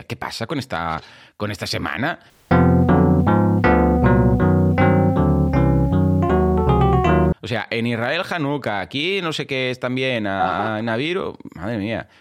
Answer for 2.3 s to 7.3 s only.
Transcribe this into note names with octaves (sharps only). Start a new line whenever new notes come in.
F2 C3 F3 B3
F2 D3 F#3
G#2 F3
D2 D3 F3 B3
C2 A#2 F#3
F#2 D#3 F#3
G2 D#3 F#3 C4
D#2 D3 F#3
C2 C3 E3 C#4
F#2 D#3 F#3
F4
D#2 D#3 F#3 F#4
A4
C#2 C3 F3 G#4
G4
F#4
D#2 D#3 F#3 F4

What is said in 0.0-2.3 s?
¿Qué pasa con esta, con esta semana?